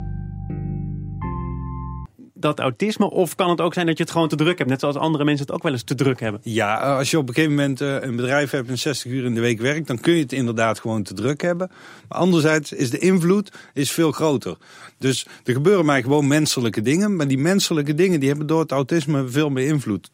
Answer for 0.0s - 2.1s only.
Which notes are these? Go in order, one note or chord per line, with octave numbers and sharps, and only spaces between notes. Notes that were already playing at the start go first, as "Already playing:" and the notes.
Already playing: G1 G2 D3 F3 G5
G1 G2 D3 F3
C2 C3 F3 A5 C6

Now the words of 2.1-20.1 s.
dat autisme? Of kan het ook zijn dat je het gewoon te druk hebt? Net zoals andere mensen het ook wel eens te druk hebben. Ja, als je op een gegeven moment uh, een bedrijf hebt en 60 uur in de week werkt, dan kun je het inderdaad gewoon te druk hebben. Maar anderzijds is de invloed is veel groter. Dus er gebeuren mij gewoon menselijke dingen. Maar die menselijke dingen die hebben door het autisme veel meer invloed.